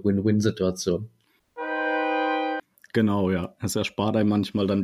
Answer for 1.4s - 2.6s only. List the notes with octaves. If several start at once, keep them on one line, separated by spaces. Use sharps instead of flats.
D#4 B4 C5 G5